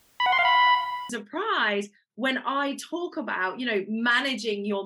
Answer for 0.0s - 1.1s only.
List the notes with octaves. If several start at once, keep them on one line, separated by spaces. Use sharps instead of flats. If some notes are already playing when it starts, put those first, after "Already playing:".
B5
F#5
C6
F5
B5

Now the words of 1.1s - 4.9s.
surprised when I talk about, you know, managing your